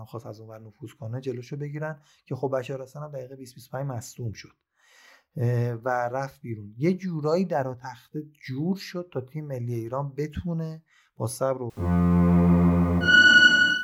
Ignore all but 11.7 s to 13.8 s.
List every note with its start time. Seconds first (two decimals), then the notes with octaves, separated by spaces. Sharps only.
11.81 F2
13.07 F#6